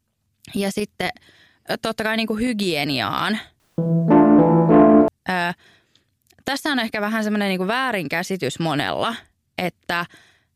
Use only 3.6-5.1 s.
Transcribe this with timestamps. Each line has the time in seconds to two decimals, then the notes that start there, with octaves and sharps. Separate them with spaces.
3.78 E3
4.08 A3 D4 F4
4.39 E3
4.69 A3 D4 F4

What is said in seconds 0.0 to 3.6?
Ja sitten totta kai niin kuin hygieniaan.